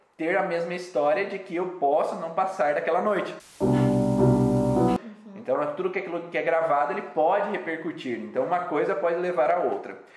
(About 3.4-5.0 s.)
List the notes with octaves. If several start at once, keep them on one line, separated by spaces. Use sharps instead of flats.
C2 B2 G3 D4
C2 B2 G3 D4
F#3 B3 E4